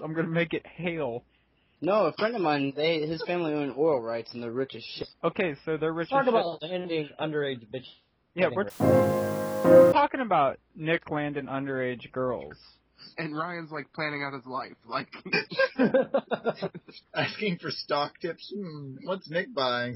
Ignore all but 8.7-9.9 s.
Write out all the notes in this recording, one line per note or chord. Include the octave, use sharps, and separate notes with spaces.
G#2 D#3 C4 F4 C5
F3 C4 D#4